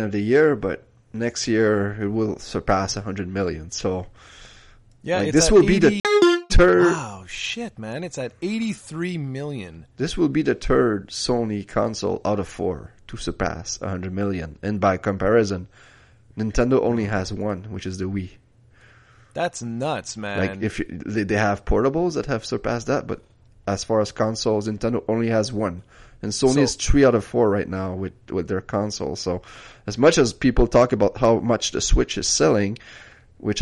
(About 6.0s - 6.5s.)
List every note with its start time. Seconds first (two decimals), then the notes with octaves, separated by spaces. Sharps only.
6.05 G#4
6.22 F4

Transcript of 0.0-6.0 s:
end of the year, but next year it will surpass 100 million. So Yeah, Like, this will be the